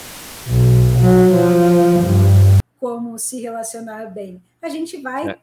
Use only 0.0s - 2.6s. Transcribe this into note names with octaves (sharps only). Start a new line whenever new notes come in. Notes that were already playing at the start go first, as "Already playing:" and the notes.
B1
F#3
F3
G2